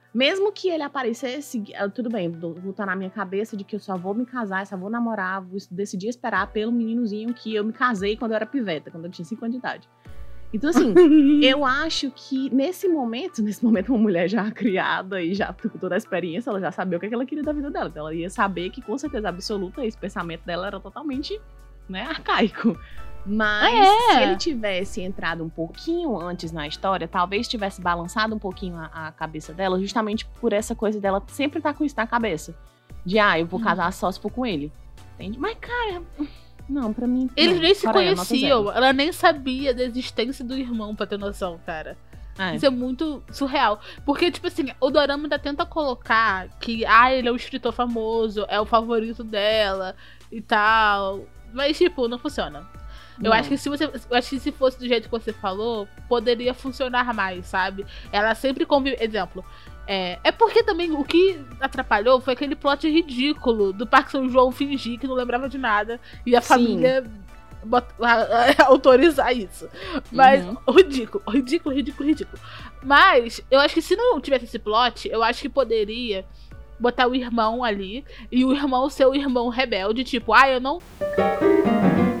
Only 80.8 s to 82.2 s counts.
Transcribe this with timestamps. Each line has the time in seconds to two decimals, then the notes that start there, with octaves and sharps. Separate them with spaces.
81.01 D5
81.17 A4 A#4 C#5 D#5 G5
81.41 D#4 E4 G4 G#4 E5
81.65 G#3 A#3 D#5 F5
81.82 D#3 E3 F#3 A#3 C4 C#4
81.96 A#3 B3 F4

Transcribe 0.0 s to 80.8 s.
Mesmo que ele aparecesse, ah, tudo bem, vou botar na minha cabeça de que eu só vou me casar, só vou namorar, vou decidir esperar pelo meninozinho que eu me casei quando eu era piveta, quando eu tinha 5 anos de idade. Então, assim, eu acho que nesse momento, nesse momento, uma mulher já criada e já com toda a experiência, ela já sabia o que, é que ela queria da vida dela. Então, ela ia saber que, com certeza absoluta, esse pensamento dela era totalmente né, arcaico. Mas É. se ele tivesse entrado um pouquinho antes na história, talvez tivesse balançado um pouquinho a, a cabeça dela, justamente por essa coisa dela sempre estar com isso na cabeça. De, ah, eu vou Uhum. casar só se for com ele. Entende? Mas, cara, não, pra mim. Eles não. nem se Coreia, nota conheciam. Ela nem sabia da existência do irmão, pra ter noção, cara. É. Isso é muito surreal. Porque, tipo assim, o Dorama ainda tenta colocar que, ah, ele é o escritor famoso, é o favorito dela e tal. Mas, tipo, não funciona. Eu Não. acho que se você. Eu acho que se fosse do jeito que você falou, poderia funcionar mais, sabe? Ela sempre convive. Exemplo. É, é porque também o que atrapalhou foi aquele plot ridículo do Parque São João fingir que não lembrava de nada e a Sim. família bot- a- a- autorizar isso. Mas Uhum. ridículo, ridículo, ridículo, ridículo. Mas eu acho que se não tivesse esse plot, eu acho que poderia botar o irmão ali e o irmão ser o irmão rebelde, tipo, ah, eu não